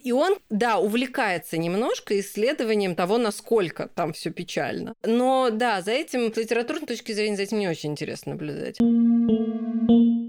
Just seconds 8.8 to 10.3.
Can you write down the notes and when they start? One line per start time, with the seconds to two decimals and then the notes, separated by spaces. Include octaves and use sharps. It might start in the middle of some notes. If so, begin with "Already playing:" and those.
Already playing: A#3
9.29 A3
9.89 A#3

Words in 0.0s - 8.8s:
И он, да, увлекается немножко исследованием того, насколько там все печально. Но, да, за этим, с литературной точки зрения, за этим не очень интересно наблюдать.